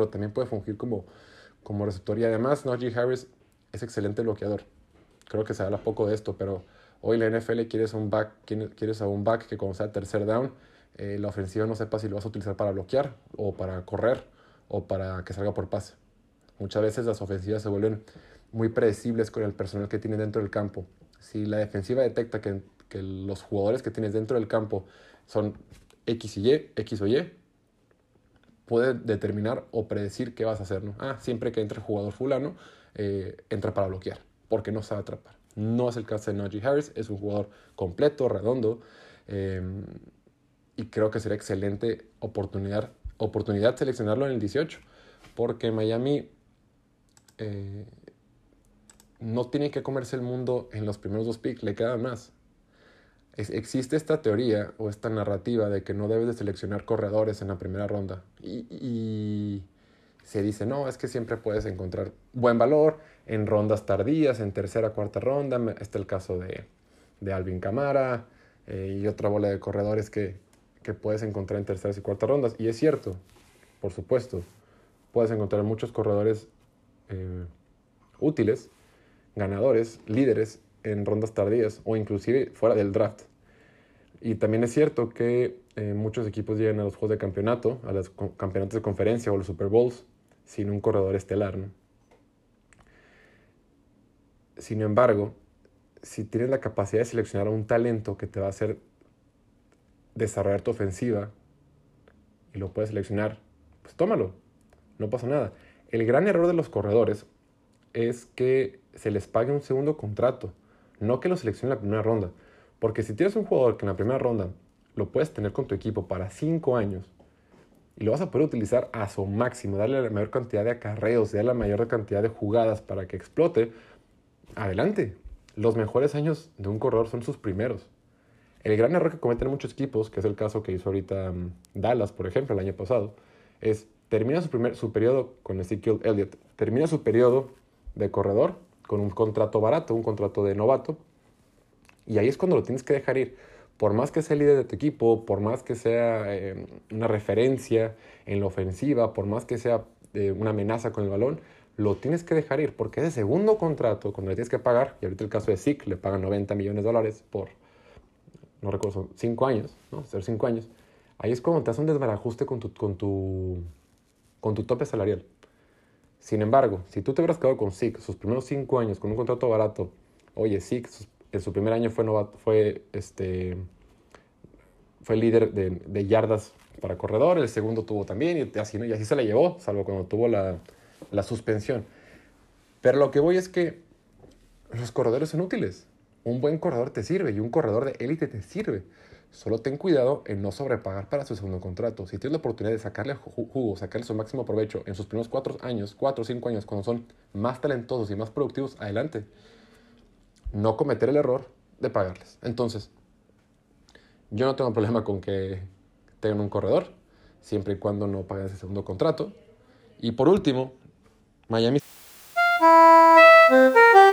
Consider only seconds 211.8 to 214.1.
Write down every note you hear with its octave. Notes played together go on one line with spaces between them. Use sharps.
F5
E4
E5
C4
A#4
G4